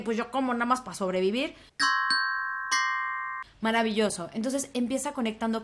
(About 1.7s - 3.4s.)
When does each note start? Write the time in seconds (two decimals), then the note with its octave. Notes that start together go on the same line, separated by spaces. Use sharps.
1.80 C6 C#6 E6 G6 G#6 A#6
2.10 G6
2.72 C6 D6 G6 A#6 C7